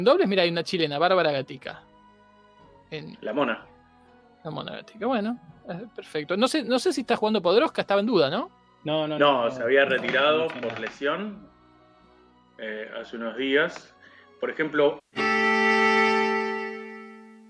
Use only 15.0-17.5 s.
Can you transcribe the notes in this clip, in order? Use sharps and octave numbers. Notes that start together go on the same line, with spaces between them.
A3 G4 A4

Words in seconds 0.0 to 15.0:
en dobles, mira, hay una chilena, Bárbara Gatica. En La mona. La. Bueno, perfecto. No sé, no sé si está jugando Podroska, estaba en duda, ¿no? No, no, No, se había retirado no, no, por no. lesión eh, hace unos días. Por ejemplo,